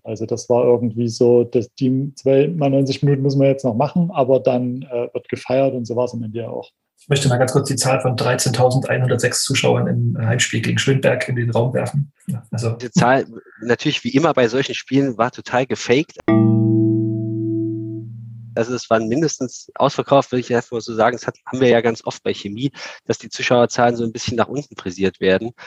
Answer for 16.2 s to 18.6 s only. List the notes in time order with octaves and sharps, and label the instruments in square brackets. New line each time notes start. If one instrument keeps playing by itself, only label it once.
[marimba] A#2 G3 A3 [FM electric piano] E4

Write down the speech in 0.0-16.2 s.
Also das war irgendwie so, dass die 92 Minuten müssen wir jetzt noch machen, aber dann äh, wird gefeiert und so war es am Ende auch. Ich möchte mal ganz kurz die Zahl von 13.106 Zuschauern im Heimspiel gegen Schwindberg in den Raum werfen. Also. Die Zahl, natürlich wie immer bei solchen Spielen, war total gefaked.